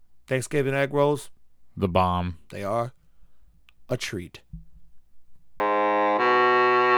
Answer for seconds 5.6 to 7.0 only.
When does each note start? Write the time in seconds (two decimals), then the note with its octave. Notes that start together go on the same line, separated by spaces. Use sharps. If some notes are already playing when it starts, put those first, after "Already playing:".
Already playing: G#2
6.18 B2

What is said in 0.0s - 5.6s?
Thanksgiving egg rolls. The bomb. They are a treat.